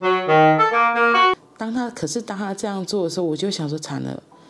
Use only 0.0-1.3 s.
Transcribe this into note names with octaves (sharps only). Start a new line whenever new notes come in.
F#3
D#3
A4
A#3
A#3
F#4